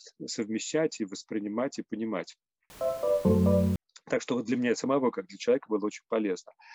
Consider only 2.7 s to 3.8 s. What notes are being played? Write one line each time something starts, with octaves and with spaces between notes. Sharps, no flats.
C5 E5
B4 D5
F#2 F#3 A3 A4 C5
B4 D5